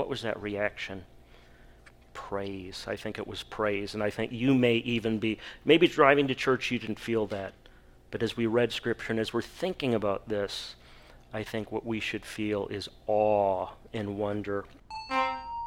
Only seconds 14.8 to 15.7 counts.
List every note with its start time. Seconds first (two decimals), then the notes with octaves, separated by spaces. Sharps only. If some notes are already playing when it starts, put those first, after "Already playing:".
14.90 A5
15.10 C4 A#5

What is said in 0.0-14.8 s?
What was that reaction? Praise. I think it was praise. And I think you may even be, maybe driving to church you didn't feel that. But as we read Scripture and as we're thinking about this, I think what we should feel is awe and wonder